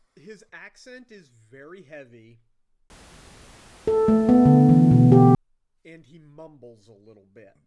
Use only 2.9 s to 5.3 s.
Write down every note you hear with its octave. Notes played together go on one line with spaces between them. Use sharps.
A4
A3
B3
D3
E3
B2
G4